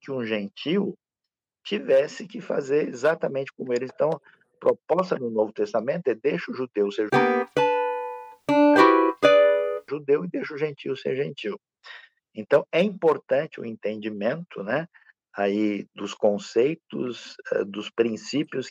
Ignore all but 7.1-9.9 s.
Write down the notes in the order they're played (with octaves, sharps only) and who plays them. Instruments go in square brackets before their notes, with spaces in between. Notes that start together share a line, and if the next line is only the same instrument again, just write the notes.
[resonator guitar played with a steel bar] A#3 B3 G4
B4 A5
D4
E4 F#4 G4 B4 C5
G#4 B4 D5